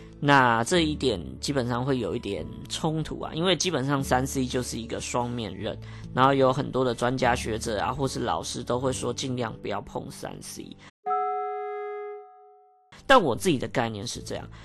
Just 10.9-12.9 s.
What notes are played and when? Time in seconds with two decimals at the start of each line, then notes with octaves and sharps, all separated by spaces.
11.06 G#4 F#5 E6